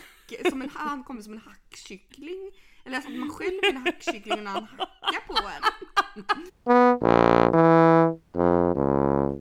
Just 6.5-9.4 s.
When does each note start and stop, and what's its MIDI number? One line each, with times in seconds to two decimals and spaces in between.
6.67 6.91 59
7.01 7.46 34
7.53 8.08 52
8.35 8.73 41
8.75 9.36 37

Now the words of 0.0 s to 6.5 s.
Som en, han kommer som en hackkyckling. Eller alltså att man själv är en hackkyckling när han hackar på en.